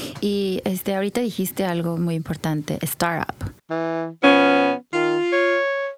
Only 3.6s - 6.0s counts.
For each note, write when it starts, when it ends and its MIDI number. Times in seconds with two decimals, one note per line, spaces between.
3.70 4.09 52
4.23 4.73 47
4.23 4.73 53
4.23 4.75 59
4.23 4.73 61
4.94 5.17 51
4.94 5.57 65
5.33 5.90 73